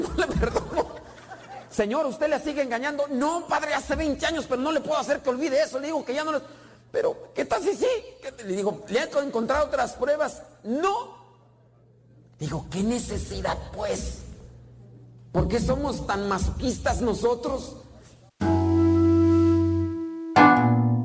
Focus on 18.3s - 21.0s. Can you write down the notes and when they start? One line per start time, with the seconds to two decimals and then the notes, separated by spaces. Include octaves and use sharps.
18.41 F#2 E4
20.36 B3 D4 F4 F#5 G#5
20.57 A#2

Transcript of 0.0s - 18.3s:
no le perdono. Señor, ¿usted le sigue engañando? No, padre, hace 20 años, pero no le puedo hacer que olvide eso. Le digo que ya no le... Pero, ¿qué tal si sí? ¿Qué- Le digo, ¿le he encontrado otras pruebas? No. Digo, ¿qué necesidad pues? ¿Por qué somos tan masoquistas nosotros?